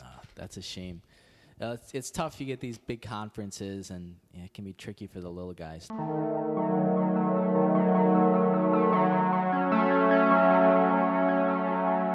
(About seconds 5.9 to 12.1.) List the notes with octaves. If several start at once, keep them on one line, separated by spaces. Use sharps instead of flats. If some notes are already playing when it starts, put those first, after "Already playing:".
Already playing: A3
D#3
D#3
D#3
F#3
D#3
F#3
A3
A3
D#3
F#3
F#3
A3
A3
A3
A3
F#3
F#3
F#3
C#4
A3
C#4
C#4
F#3
F#3
A3
F#3
F#3
C#4
A3
F#3
F#3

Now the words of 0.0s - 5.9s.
Ah, that's a shame. Uh, it's, it's tough. You get these big conferences, and yeah, it can be tricky for the little guys